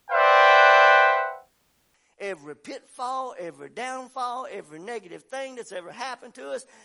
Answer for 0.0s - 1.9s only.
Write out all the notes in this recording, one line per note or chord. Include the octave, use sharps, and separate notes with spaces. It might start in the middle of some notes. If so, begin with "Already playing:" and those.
B4 C5 D5 E5 F#5 G5